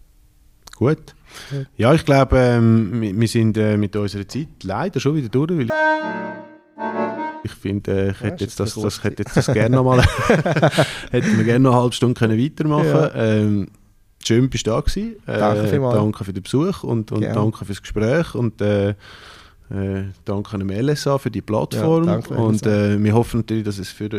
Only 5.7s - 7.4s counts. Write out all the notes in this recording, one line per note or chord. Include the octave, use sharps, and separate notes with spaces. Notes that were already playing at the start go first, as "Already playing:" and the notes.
Already playing: D#4
A#2 F#3 A3 D4
A#2 F#3 A3 D4 D#4
D4
D#4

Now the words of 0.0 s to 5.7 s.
Gut. Ja, ich glaube, ähm, wir sind äh, mit unserer Zeit leider schon wieder durch, weil